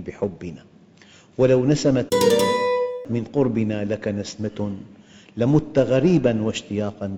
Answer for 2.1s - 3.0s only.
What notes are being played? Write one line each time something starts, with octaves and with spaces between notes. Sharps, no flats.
B4
A#4
D5
B4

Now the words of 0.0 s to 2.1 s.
بحبنا. ولو نسمت